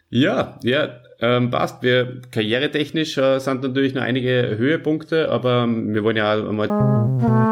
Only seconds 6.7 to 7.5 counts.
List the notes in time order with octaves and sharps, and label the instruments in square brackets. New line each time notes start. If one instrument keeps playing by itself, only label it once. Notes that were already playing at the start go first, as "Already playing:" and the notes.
Already playing: [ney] G#3
[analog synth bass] C3
A#2
C3
B2
[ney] A#3
[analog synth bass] B2 [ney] A3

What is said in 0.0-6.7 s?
Ja, ja, ähm, passt. Wir karrieretechnisch äh, sind natürlich noch einige Höhepunkte, aber ähm, wir wollen ja auch mal